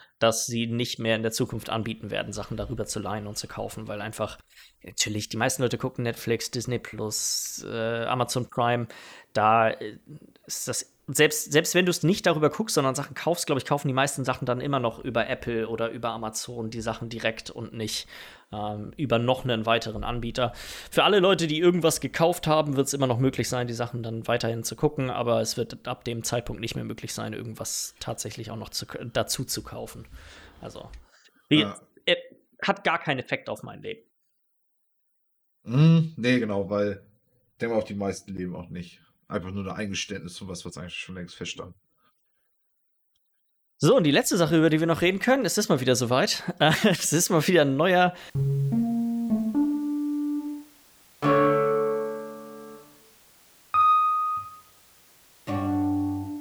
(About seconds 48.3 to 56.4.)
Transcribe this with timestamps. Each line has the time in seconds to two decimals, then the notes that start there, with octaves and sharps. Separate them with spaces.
48.35 C#3
48.72 A#3
49.30 A3
49.55 D4
51.22 D3 A3 C#5
53.74 D#6
55.47 G2 D4 F#4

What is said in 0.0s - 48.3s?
dass sie nicht mehr in der Zukunft anbieten werden, Sachen darüber zu leihen und zu kaufen, weil einfach natürlich die meisten Leute gucken Netflix, Disney Plus, äh, Amazon Prime, da äh, ist das selbst, selbst wenn du es nicht darüber guckst, sondern Sachen kaufst, glaube ich, kaufen die meisten Sachen dann immer noch über Apple oder über Amazon die Sachen direkt und nicht ähm, über noch einen weiteren Anbieter. Für alle Leute, die irgendwas gekauft haben, wird es immer noch möglich sein, die Sachen dann weiterhin zu gucken, aber es wird ab dem Zeitpunkt nicht mehr möglich sein, irgendwas tatsächlich auch noch zu, dazu zu kaufen. Also, Ja. äh, hat gar keinen Effekt auf mein Leben. Hm, nee, genau, weil ich denke auch die meisten leben auch nicht. Einfach nur ein Eingeständnis von was, was eigentlich schon längst feststand. So, und die letzte Sache, über die wir noch reden können, es ist mal wieder soweit. Es ist mal wieder neuer,